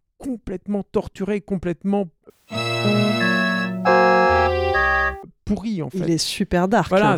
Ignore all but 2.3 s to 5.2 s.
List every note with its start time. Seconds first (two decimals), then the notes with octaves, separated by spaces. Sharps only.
2.52 A#2 E5 E6
2.85 B2 G#3
3.21 F#3 C#5 A6
3.85 A#3 F#4 C5 F#5 G#5 E6
4.29 E2 G4
4.74 C2 C#5 D#5